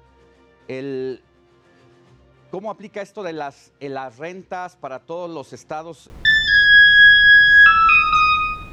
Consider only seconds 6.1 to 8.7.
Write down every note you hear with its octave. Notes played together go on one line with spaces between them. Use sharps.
A6
G#6
E6
D#6
D#6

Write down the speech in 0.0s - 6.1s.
El, ¿Cómo aplica esto de las, las rentas para todos los estados?